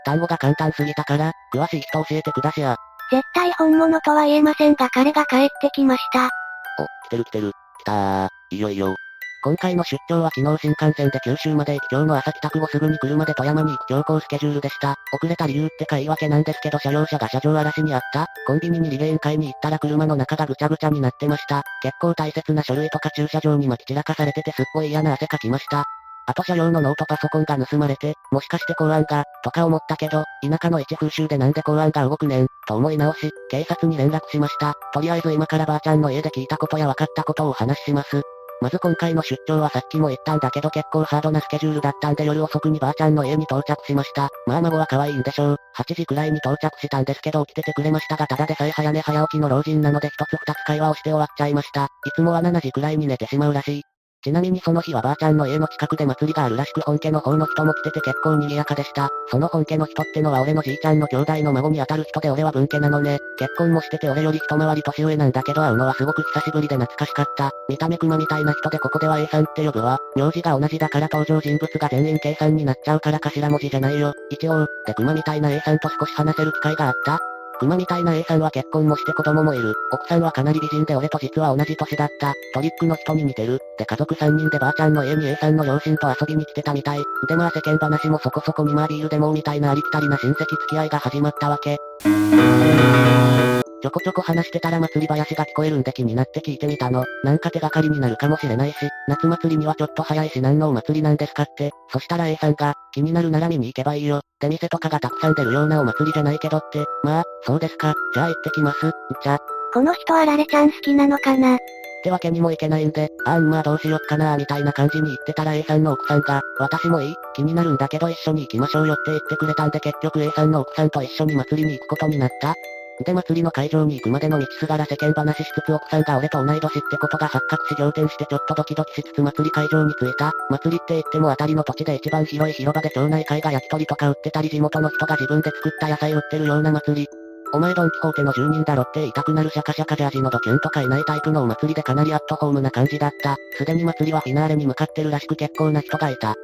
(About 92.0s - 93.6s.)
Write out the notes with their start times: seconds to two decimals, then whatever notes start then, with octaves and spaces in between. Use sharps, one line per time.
92.05 G#2
92.32 G#2
92.38 B2
92.61 D#3
92.72 C#3
92.78 B2
92.83 C#3
92.93 B2
93.05 B2
93.38 B2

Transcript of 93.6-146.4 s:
ちょこちょこ話してたら祭り林が聞こえるんで気になって聞いてみたの。なんか手がかりになるかもしれないし、夏祭りにはちょっと早いし何のお祭りなんですかって。そしたら A さんが、気になるなら見に行けばいいよ。出店とかがたくさん出るようなお祭りじゃないけどって。まあ、そうですか。じゃあ行ってきます。じゃ。この人はラレちゃん好きなのかな？っ てわけにもいけないんで、あんまあどうしよっかなーみたいな感じに言ってたら A さんの奥さんが、私もいい？気になるんだけど一緒に行きましょうよって言ってくれたんで結局 A さんの奥さんと一緒に祭りに行くことになった。で祭りの会場に行くまでの道すがら世間話しつつ奥さんが俺と同い年ってことが発覚し仰天してちょっとドキドキしつつ祭り会場に着いた。祭りって言ってもあたりの土地で一番広い広場で町内会が焼き鳥とか売ってたり地元の人が自分で作った野菜売ってるような祭り。お前ドンキホーテの住人だろって言いたくなるシャカシャカジャージのドキュンとかいないタイプのお祭りでかなりアットホームな感じだった。すでに祭りはフィナーレに向かってるらしく結構な人がいた。